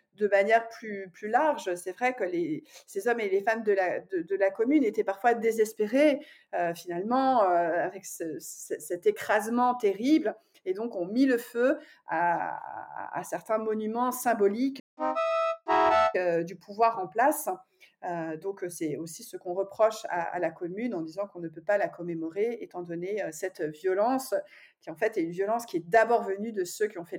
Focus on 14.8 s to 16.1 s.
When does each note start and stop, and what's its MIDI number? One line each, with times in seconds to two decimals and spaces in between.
15.00 15.11 60
15.00 15.11 63
15.16 15.50 76
15.16 15.50 87
15.16 15.50 88
15.68 15.88 64
15.68 15.88 66
15.68 15.88 68
15.68 15.88 76
15.68 15.88 82
15.90 16.06 76
15.90 16.06 78
15.90 16.06 81
15.90 16.06 88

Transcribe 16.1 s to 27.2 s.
euh, du pouvoir en place. Euh, donc c'est aussi ce qu'on reproche à, la commune en disant qu'on ne peut pas la commémorer étant donné euh, cette violence qui en fait est une violence qui est d'abord venue de ceux qui ont fait